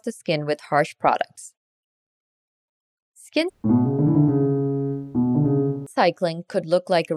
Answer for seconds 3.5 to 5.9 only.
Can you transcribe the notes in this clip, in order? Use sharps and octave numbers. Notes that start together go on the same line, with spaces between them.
A2
B2
C#3
D3
E3
D3
C#3
B2
D3
C#3